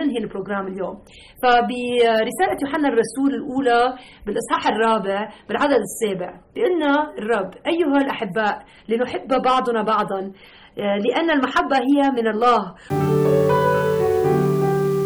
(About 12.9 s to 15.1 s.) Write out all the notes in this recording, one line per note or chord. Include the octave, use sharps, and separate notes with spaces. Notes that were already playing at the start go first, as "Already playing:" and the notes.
Already playing: F#2 D3 A3 D4 F#4 G4
A4
C#5
B4
A4
F#4
D3 F#3 B3 E4 G4
G4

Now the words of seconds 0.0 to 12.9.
ننهي البروجرام اليوم. فبرسالة يوحنا الرسول الأولى بالإصحاح الرابع بالعدد السابع بأن الرب أيها الأحباء لنحب بعضنا بعضا آه، لأن المحبة هي من الله